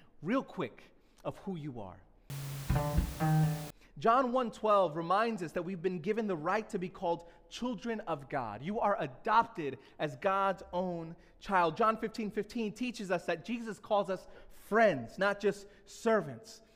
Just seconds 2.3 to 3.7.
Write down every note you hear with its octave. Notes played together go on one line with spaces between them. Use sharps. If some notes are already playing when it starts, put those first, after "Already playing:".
Already playing: C#3
C#3
D3
D3
D#3
D3